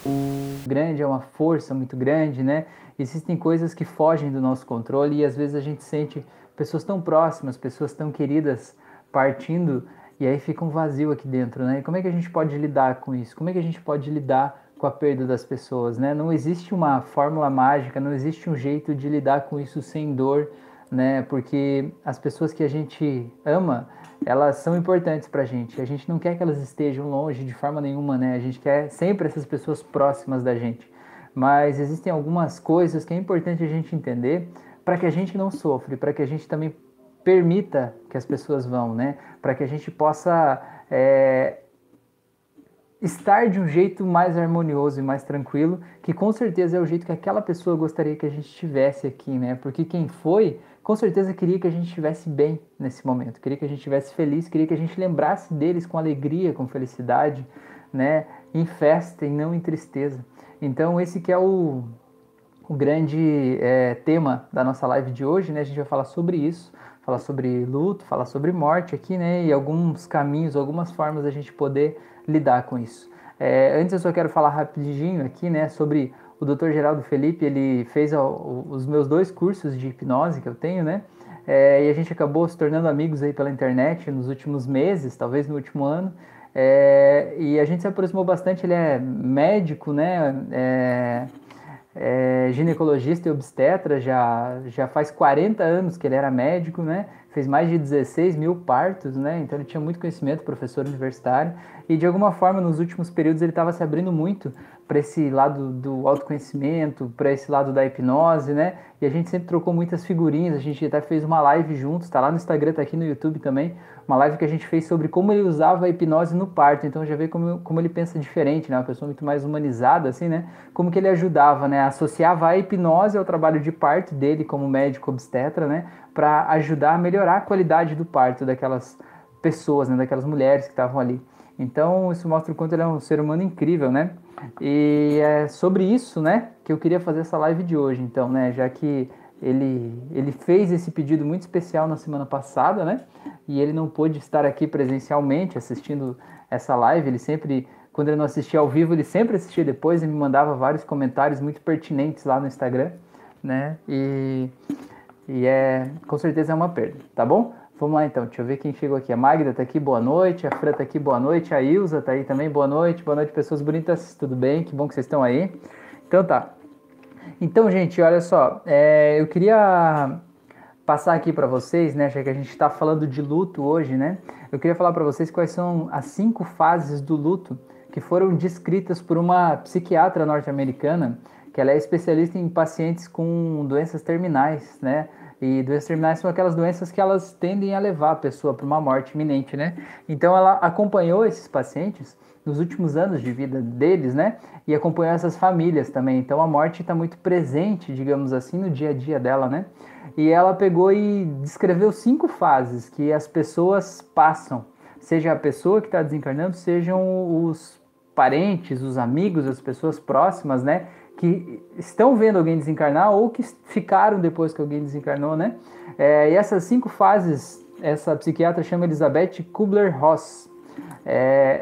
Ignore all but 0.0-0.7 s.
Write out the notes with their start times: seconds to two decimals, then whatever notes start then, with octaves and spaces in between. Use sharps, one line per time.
0.05 C#3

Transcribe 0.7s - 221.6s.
grande, é uma força muito grande, né? Existem coisas que fogem do nosso controle e às vezes a gente sente pessoas tão próximas, pessoas tão queridas partindo e aí fica um vazio aqui dentro, né? E como é que a gente pode lidar com isso? Como é que a gente pode lidar com a perda das pessoas, né? Não existe uma fórmula mágica, não existe um jeito de lidar com isso sem dor, né? Porque as pessoas que a gente ama, elas são importantes para a gente. A gente não quer que elas estejam longe de forma nenhuma, né? A gente quer sempre essas pessoas próximas da gente. Mas existem algumas coisas que é importante a gente entender para que a gente não sofre, para que a gente também permita que as pessoas vão, né? Para que a gente possa é, estar de um jeito mais harmonioso e mais tranquilo, que com certeza é o jeito que aquela pessoa gostaria que a gente estivesse aqui, né? Porque quem foi, com certeza queria que a gente estivesse bem nesse momento, queria que a gente estivesse feliz, queria que a gente lembrasse deles com alegria, com felicidade, né? Em festa e não em tristeza. Então esse que é o, o grande é, tema da nossa live de hoje, né? A gente vai falar sobre isso, falar sobre luto, falar sobre morte aqui, né? E alguns caminhos, algumas formas da gente poder lidar com isso. É, antes eu só quero falar rapidinho aqui, né, sobre o Dr. Geraldo Felipe, ele fez os meus dois cursos de hipnose que eu tenho, né, é, e a gente acabou se tornando amigos aí pela internet nos últimos meses, talvez no último ano, é, e a gente se aproximou bastante, ele é médico, né, é, é, ginecologista e obstetra, já, já faz 40 anos que ele era médico, né? Fez mais de 16 mil partos, né? Então ele tinha muito conhecimento, professor universitário, e de alguma forma nos últimos períodos ele estava se abrindo muito para esse lado do autoconhecimento, para esse lado da hipnose, né? E a gente sempre trocou muitas figurinhas, a gente até fez uma live juntos, tá lá no Instagram, tá aqui no YouTube também, uma live que a gente fez sobre como ele usava a hipnose no parto. Então já vê como, como ele pensa diferente, né? Uma pessoa muito mais humanizada, assim, né? Como que ele ajudava, né? Associava a hipnose ao trabalho de parto dele como médico obstetra, né? Para ajudar a melhorar a qualidade do parto daquelas pessoas, né? Daquelas mulheres que estavam ali. Então isso mostra o quanto ele é um ser humano incrível, né? E é sobre isso, né, que eu queria fazer essa live de hoje, então, né, já que ele, ele fez esse pedido muito especial na semana passada, né? E ele não pôde estar aqui presencialmente assistindo essa live. Ele sempre, quando ele não assistia ao vivo, ele sempre assistia depois e me mandava vários comentários muito pertinentes lá no Instagram, né? E, e é, com certeza é uma perda, tá bom? Vamos lá então, deixa eu ver quem chegou aqui. A Magda tá aqui, boa noite. A Fran tá aqui, boa noite. A Ilza tá aí também, boa noite. Boa noite, pessoas bonitas, tudo bem? Que bom que vocês estão aí. Então tá. Então, gente, olha só. É, eu queria passar aqui para vocês, né, já que a gente está falando de luto hoje, né? Eu queria falar para vocês quais são as cinco fases do luto que foram descritas por uma psiquiatra norte-americana, que ela é especialista em pacientes com doenças terminais, né? E doenças terminais são aquelas doenças que elas tendem a levar a pessoa para uma morte iminente, né? Então ela acompanhou esses pacientes nos últimos anos de vida deles, né? E acompanhou essas famílias também. Então a morte está muito presente, digamos assim, no dia a dia dela, né? E ela pegou e descreveu cinco fases que as pessoas passam, seja a pessoa que está desencarnando, sejam os parentes, os amigos, as pessoas próximas, né? Que estão vendo alguém desencarnar ou que ficaram depois que alguém desencarnou, né? É, e essas cinco fases, essa psiquiatra chama Elizabeth Kubler-Ross. é,